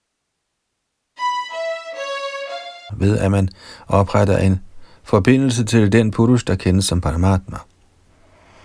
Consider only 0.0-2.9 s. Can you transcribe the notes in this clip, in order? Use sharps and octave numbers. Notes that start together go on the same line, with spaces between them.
B5
E5
C#5
F5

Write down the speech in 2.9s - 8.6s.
ved, at man opretter en forbindelse til den purush, der kendes som Paramatma.